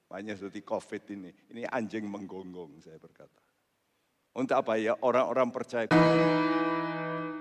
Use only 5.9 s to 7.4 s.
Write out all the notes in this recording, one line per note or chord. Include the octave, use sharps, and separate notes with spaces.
E3 D#4 B4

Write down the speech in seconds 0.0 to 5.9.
Hanya seperti COVID ini. Ini anjing menggonggong saya berkata. Untuk apa ya? Orang-orang percaya